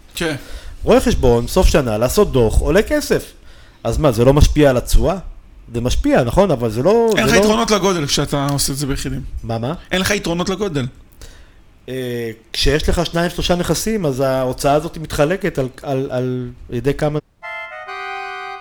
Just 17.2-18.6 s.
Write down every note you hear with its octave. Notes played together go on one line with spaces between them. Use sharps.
E5 F5 A5 C6
D#5 F#5
G4 F#5 G5 C6 D#6 F#6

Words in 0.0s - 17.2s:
כן. רואה חשבון, סוף שנה, לעשות דוח, עולה כסף. אז מה, זה לא משפיע על התשואה? זה משפיע, נכון, אבל זה לא... אין לך לא... יתרונות לגודל כשאתה עושה את זה ביחידים. מה, מה? אין לך יתרונות לגודל. אה, כשיש לך שניים, שלושה נכסים, אז ההוצאה הזאת מתחלקת על, על, על ידי כמה